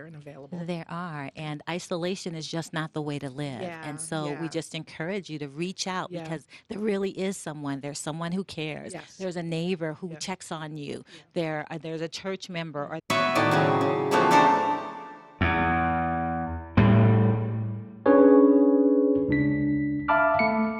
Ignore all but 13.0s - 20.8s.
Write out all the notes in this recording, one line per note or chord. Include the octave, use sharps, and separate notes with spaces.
B3 F#4 B4 C#5 E5
A2 D#3 D5 D#5
C#3 F#3 C4
C#3
C#3 E3 F3 A3 B3 C4
A3 D4 G4 A4 A#4 C5
E2
A2 G3
C#4 D4 G#4 B4 C#5
C#2 D4 B6
E5 F5 A5 B5 D6 F6
A3 C#7